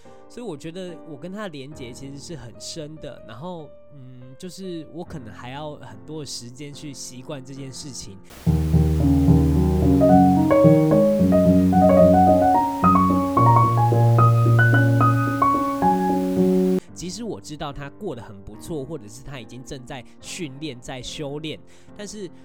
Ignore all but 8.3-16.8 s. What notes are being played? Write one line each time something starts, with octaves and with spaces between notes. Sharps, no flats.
D#2
D#2
C#3
D#2
F#3
C#3
D#5
F#2 F#5
D#4
C#5
D#3
G#3 C#5
F#2
D#5
F#2
F#2 F#5
D#5
C#5
F#2 D#5
F#5
C#4 D#5
F#5
C#4 A#5
F#2 D#6
C#6
C#4
A#2 C#6
A#5
C#6
A#2
G#5
A#2
A#2 D#6
A#2
F#6
C#4 F#6
C#4 D#6
C#4
C#6
C#4
F#3 G#5
C#4
F#3